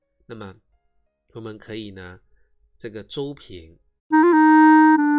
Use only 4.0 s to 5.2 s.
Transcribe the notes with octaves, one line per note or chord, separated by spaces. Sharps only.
D#4
F4
D#4
D4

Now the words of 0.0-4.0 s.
那么我们可以呢，这个粥品